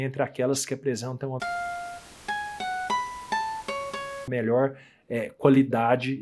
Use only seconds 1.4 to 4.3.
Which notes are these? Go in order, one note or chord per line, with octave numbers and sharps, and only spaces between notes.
F5
G#5
F#5
B5
A5
C#5
C#5